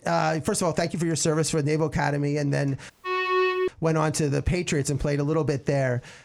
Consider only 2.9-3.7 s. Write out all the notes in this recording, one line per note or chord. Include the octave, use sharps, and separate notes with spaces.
F#4